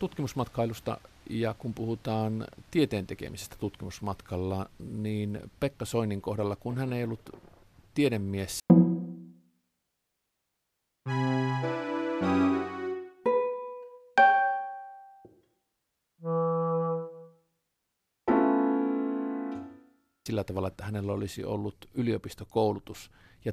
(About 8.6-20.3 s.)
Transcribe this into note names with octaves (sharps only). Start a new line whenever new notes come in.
F3 F#3 B3 E4
C3 G#5 B5
D4 E4 B4
F#2 C#4 E4 G4 D#6
F#4
B4
C#5 G5
E3
A3 B3 C#4 E4 F4 A4